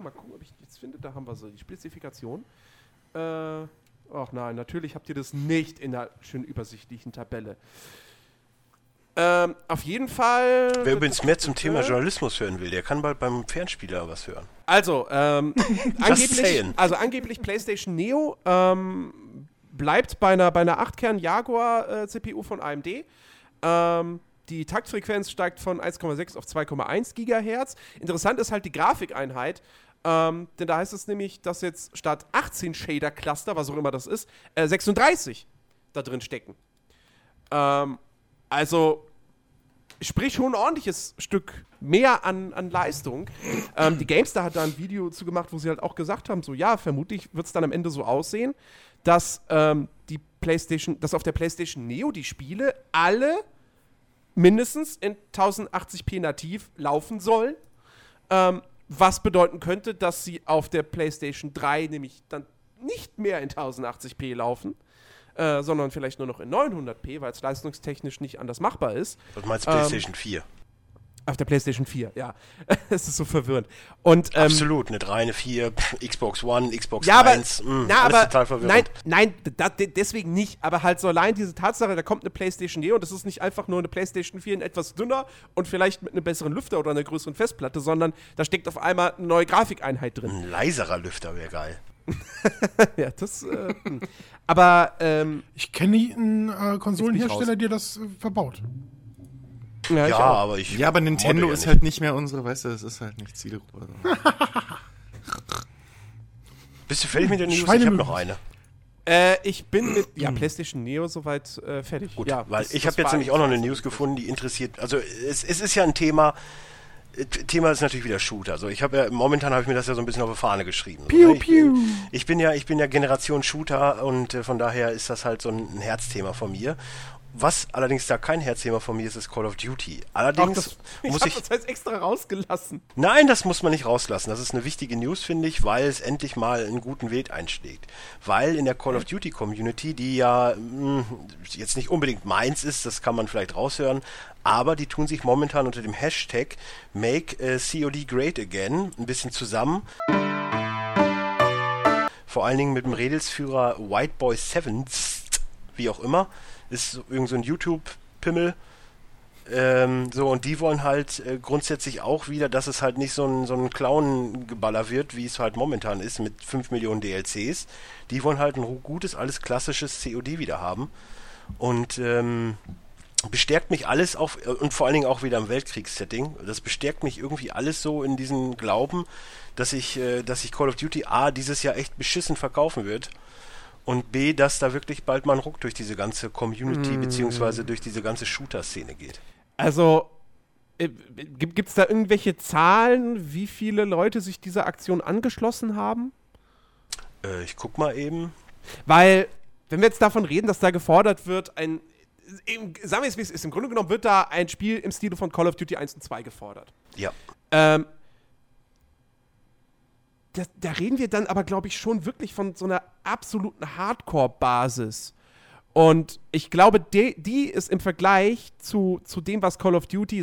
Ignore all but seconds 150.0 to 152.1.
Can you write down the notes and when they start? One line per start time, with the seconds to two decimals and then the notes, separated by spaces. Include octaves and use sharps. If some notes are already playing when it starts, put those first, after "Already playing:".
Already playing: E5
150.08 D3 G3
150.52 A2
150.96 G3 D4
151.40 B2 D5
151.85 A3 D4 E5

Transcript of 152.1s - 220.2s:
Vor allen Dingen mit dem Redelsführer Whiteboy7, wie auch immer. Ist so- irgend so ein YouTube-Pimmel. Ähm, so, und die wollen halt äh, grundsätzlich auch wieder, dass es halt nicht so ein, so ein Clown-Geballer wird, wie es halt momentan ist, mit 5 Millionen DLCs. Die wollen halt ein gutes, alles klassisches COD wieder haben. Und ähm, bestärkt mich alles auch, äh, und vor allen Dingen auch wieder im Weltkriegssetting, das bestärkt mich irgendwie alles so in diesem Glauben, dass ich, äh, dass ich Call of Duty A dieses Jahr echt beschissen verkaufen wird. Und B, dass da wirklich bald mal ein Ruck durch diese ganze Community beziehungsweise durch diese ganze Shooter-Szene geht. Also, äh, gibt es da irgendwelche Zahlen, wie viele Leute sich dieser Aktion angeschlossen haben? Äh, ich guck mal eben. Weil, wenn wir jetzt davon reden, dass da gefordert wird, ein. Im, sagen wir es, wie es ist. Im Grunde genommen wird da ein Spiel im Stile von Call of Duty 1 und 2 gefordert. Ja. Ähm, da, da reden wir dann aber, glaube ich, schon wirklich von so einer absoluten Hardcore-Basis. Und ich glaube, de, die ist im Vergleich zu, zu dem, was Call of Duty